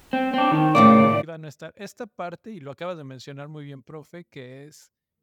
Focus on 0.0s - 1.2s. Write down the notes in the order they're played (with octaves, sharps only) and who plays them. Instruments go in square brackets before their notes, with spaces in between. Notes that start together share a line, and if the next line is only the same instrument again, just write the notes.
[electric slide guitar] C4
C4 D4
D#3
[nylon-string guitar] A2 C#3 A#3 [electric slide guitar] D5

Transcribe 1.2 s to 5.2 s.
van a estar, esta parte, y lo acabas de mencionar muy bien, profe, que es